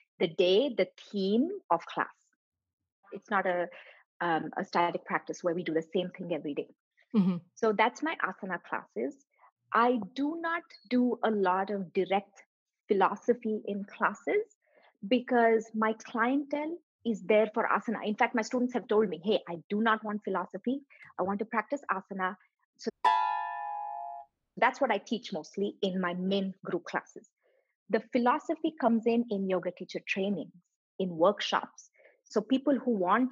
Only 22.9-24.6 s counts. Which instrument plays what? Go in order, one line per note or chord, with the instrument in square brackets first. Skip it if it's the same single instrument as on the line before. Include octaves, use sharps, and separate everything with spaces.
[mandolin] F5 G#5 A5 B5